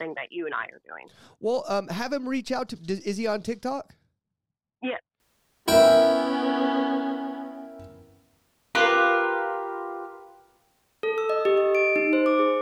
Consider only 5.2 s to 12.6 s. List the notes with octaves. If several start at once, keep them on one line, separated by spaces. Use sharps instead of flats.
B3 C#4 E4 A#4 E5 G5
F4 G4 A#4 B4
A4
E6
D#5
G4
D#5
D7
D#4
C5
D6
G#4